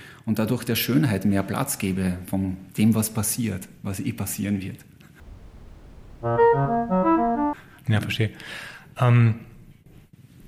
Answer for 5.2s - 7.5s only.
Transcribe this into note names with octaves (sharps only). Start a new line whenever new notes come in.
A#2
A#4
C#3
A#3
F#3
E4
A#3
D4